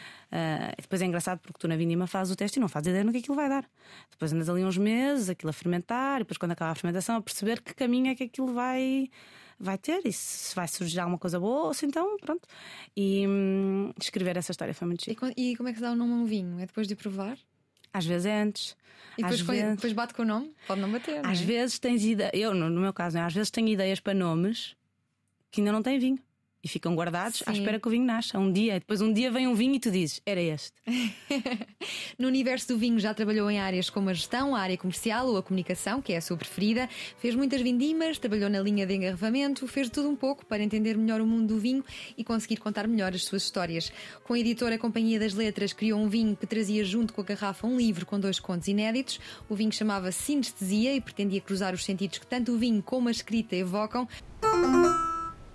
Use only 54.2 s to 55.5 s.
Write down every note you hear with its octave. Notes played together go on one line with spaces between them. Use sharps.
A4
F4
C4
F4
E4